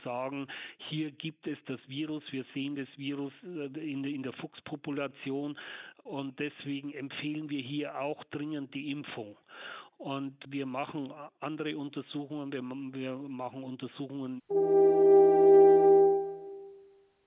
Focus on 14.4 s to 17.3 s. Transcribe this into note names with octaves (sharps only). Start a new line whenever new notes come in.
E3 D#4 G4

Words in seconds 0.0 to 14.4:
sagen, sagen, hier gibt es das Virus, wir sehen das Virus äh, in, in der Fuchspopulation und deswegen empfehlen wir hier auch dringend die Impfung. Und wir machen andere Untersuchungen. Wir, wir machen Untersuchungen